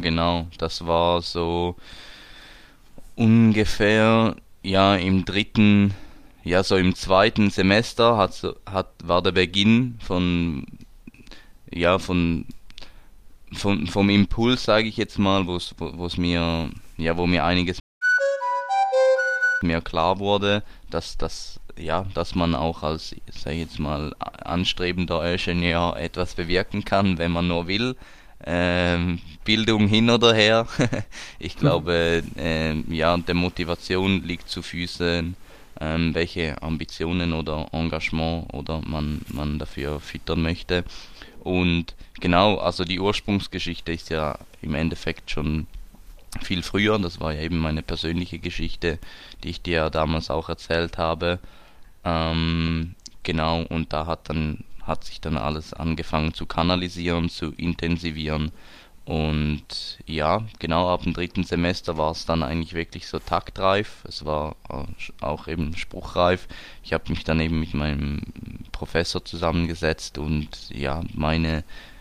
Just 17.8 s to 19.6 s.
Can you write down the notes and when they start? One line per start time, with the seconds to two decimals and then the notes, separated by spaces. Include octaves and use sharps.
18.02 F#6
18.20 C#5
18.41 B5
18.69 G5
18.92 C5
19.17 F#6
19.41 F#6